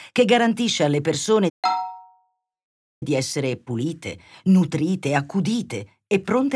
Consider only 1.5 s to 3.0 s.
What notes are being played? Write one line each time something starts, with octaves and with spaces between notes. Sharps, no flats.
F#5 A#5 E6